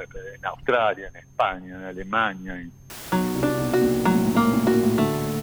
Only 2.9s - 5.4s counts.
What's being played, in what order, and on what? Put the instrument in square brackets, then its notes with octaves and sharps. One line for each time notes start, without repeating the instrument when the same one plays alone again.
[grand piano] B1 B2 [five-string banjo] F#3
[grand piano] C2 C3
[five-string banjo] D4
[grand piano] B1 B2
[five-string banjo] F#4
[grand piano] A#1 A#2
[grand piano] A2 [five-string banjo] F#3
[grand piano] A#2
A2
[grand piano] A#2 [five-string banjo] A#3
[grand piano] A2
A#2
[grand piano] A2 [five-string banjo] F#4
[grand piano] A#2
A2
[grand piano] D2 D3 [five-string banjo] A3